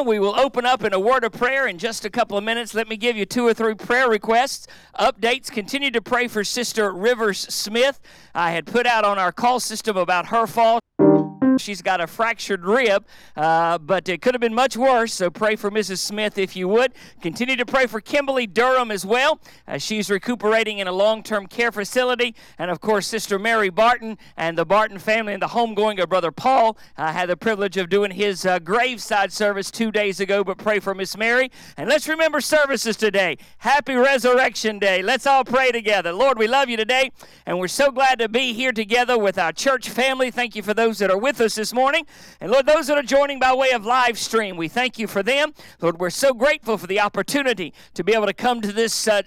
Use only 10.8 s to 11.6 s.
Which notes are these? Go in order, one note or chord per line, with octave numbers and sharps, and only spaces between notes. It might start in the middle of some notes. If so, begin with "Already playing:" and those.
D#3 G3 D4
C4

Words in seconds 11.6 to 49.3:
She's got a fractured rib, uh, but it could have been much worse. So pray for Mrs. Smith if you would. Continue to pray for Kimberly Durham as well. Uh, she's recuperating in a long term care facility. And of course, Sister Mary Barton and the Barton family and the homegoing of Brother Paul. I had the privilege of doing his uh, graveside service two days ago, but pray for Miss Mary. And let's remember services today. Happy Resurrection Day. Let's all pray together. Lord, we love you today, and we're so glad to be here together with our church family. Thank you for those that are with us this morning. And Lord, those that are joining by way of live stream, we thank you for them. Lord, we're so grateful for the opportunity to be able to come to this uh,